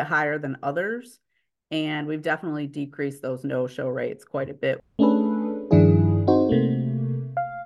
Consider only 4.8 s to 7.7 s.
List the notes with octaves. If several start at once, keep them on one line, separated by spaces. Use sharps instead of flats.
A3 C#4 D4 G#4 A4 B4
G2 D#3 F3 D4 E4 G#4
C4 D#4 F#4 C5
C3 A3 A#3
F5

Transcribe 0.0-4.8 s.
bit higher than others. And we've definitely decreased those no-show rates quite a bit